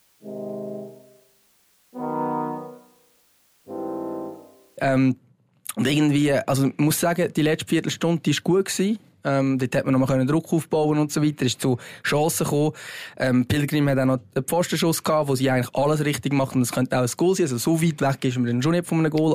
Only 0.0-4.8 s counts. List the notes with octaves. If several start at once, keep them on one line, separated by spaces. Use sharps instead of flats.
C3 D#3 G#3
D#3 F#3 B3
G2 D#3 G#3 C4 E4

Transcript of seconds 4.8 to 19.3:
Ähm, und irgendwie, also ich muss sagen, die letzte Viertelstunde, die ist gut gewesen. Ähm, dort hat man noch mal Druck aufbauen und so weiter. Ist zu Chancen gekommen. Ähm, Pilgrim hat auch noch einen Pfostenschuss gehabt, wo sie eigentlich alles richtig macht und es könnte auch ein Goal sein. Also so weit weg ist man dann schon nicht von einem Goal.